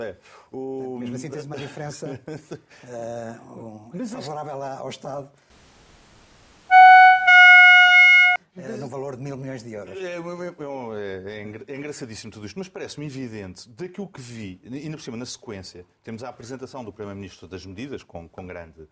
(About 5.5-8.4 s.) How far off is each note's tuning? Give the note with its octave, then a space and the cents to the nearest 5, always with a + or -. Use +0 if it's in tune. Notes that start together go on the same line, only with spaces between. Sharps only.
F#5 +10
F#5 -40